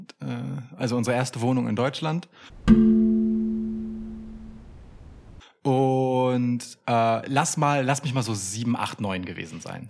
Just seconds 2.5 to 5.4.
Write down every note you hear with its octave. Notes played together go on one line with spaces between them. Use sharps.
A3 F4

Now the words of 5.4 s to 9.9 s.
Und äh, lass mal, lass mich mal so sieben, acht, neun gewesen sein.